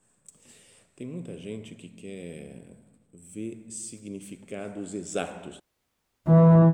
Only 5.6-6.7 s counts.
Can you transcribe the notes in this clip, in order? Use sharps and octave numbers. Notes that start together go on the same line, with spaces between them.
E3